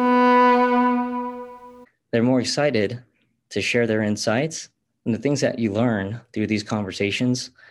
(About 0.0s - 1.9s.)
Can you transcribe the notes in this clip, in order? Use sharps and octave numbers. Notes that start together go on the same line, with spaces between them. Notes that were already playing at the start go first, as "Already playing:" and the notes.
Already playing: B3